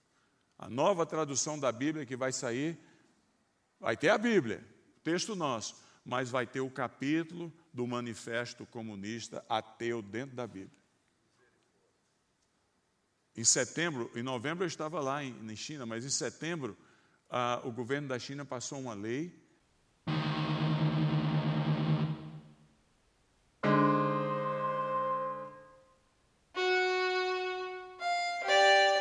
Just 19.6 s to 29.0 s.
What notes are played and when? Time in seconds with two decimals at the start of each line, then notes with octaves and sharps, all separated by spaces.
20.08 D2 D#3
23.64 D3 G#3 D#4 C5
26.56 F#4
28.00 F5
28.44 G4 D5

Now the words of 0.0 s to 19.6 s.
A nova tradução da Bíblia que vai sair, vai ter a Bíblia, texto nosso, mas vai ter o capítulo do Manifesto Comunista ateu dentro da Bíblia. Em setembro, em novembro eu estava lá em, em China, mas em setembro ah, o governo da China passou uma lei